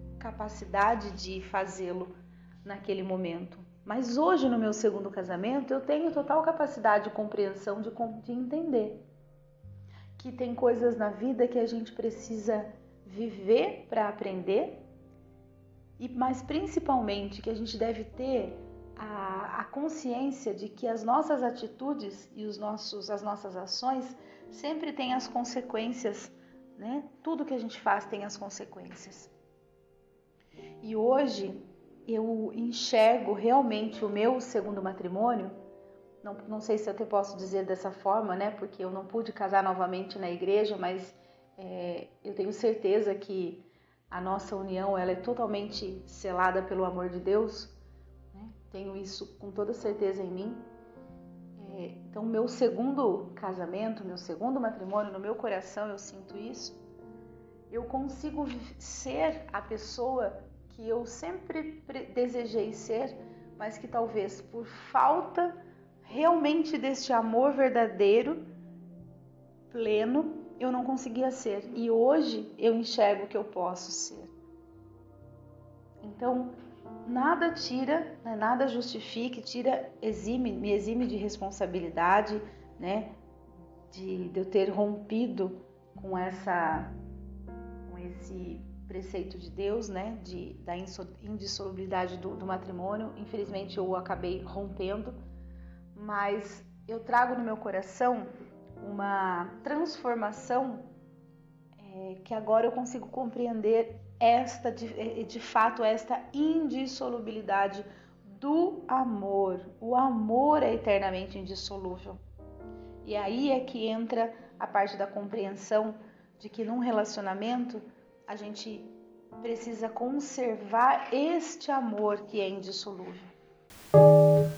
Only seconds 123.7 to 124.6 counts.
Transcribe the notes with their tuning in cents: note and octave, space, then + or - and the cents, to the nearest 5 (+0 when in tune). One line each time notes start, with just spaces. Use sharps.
D#3 +0 G#4 +0 D5 +0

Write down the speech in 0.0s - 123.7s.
capacidade de fazê-lo naquele momento. Mas hoje, no meu segundo casamento, eu tenho total capacidade de compreensão, de, de entender que tem coisas na vida que a gente precisa viver para aprender, e mas principalmente que a gente deve ter a, a, consciência de que as nossas atitudes e os nossos, as nossas ações sempre têm as consequências, né? Tudo que a gente faz tem as consequências. E hoje eu enxergo realmente o meu segundo matrimônio. Não, não sei se eu até posso dizer dessa forma, né? Porque eu não pude casar novamente na igreja, mas é, eu tenho certeza que a nossa união ela é totalmente selada pelo amor de Deus. Né? Tenho isso com toda certeza em mim. É, então, meu segundo casamento, meu segundo matrimônio, no meu coração eu sinto isso. Eu consigo ser a pessoa que eu sempre desejei ser, mas que talvez por falta realmente deste amor verdadeiro, pleno, eu não conseguia ser. E hoje eu enxergo que eu posso ser. Então, nada tira, né, nada justifique, tira, exime, me exime de responsabilidade, né, de, de eu ter rompido com essa, com esse preceito de Deus, né, de, da indissolubilidade do, do matrimônio. Infelizmente eu acabei rompendo, mas eu trago no meu coração uma transformação é, que agora eu consigo compreender esta de, é, de fato esta indissolubilidade do amor. O amor é eternamente indissolúvel. E aí é que entra a parte da compreensão de que num relacionamento a gente precisa conservar este amor que é indissolúvel.